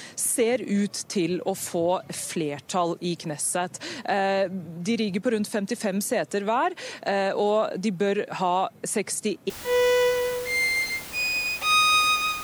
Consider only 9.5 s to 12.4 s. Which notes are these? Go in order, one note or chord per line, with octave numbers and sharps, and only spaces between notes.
B4
C7
D#7
D#6